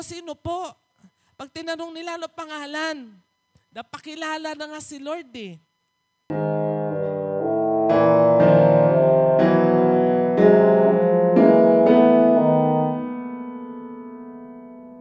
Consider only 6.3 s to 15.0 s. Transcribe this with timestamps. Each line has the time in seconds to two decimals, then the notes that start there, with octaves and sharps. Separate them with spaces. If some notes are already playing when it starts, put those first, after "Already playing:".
Already playing: G#2 D#3
6.90 G2
7.40 A2
7.89 A#2 E3
8.40 D#3 F3
8.90 C3
9.39 B2 E3 F#3
10.37 C3 F#3 G#3
10.87 F3
11.36 E3 G#3 A#3
11.86 E3 A3 B3
12.36 D#3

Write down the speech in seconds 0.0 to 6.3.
Sino po? Pag tinanong nila ano pangalan, Napakilala na nga si Lord eh.